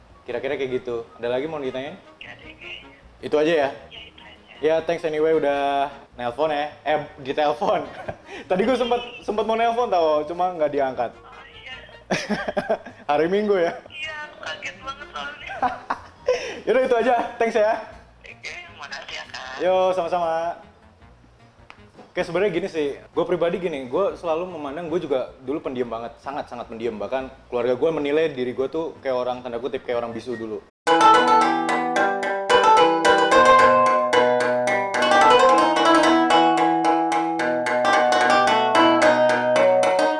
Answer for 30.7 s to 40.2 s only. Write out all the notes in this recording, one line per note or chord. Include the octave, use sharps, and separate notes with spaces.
E3 B4
A4
B3 B4
A4
E3 G4
B3
G3
G3
G3 B4
A4
E3 B4
G3 B4
B4
B2 C5
C5
B2 C5
B2
B2 B4
B2
G3
B2
F#4
G4
B3 A4
B4
C5
E3
D#4
E3 F#4
E4
D#4
B3 E4
E3 F#4
E3
E3
E3
B2
B2
G4
B2 F#4
F#4
B2
G4
A3 F#4
B2 E4
B2 D#4
B2
F#3
F#3
D#4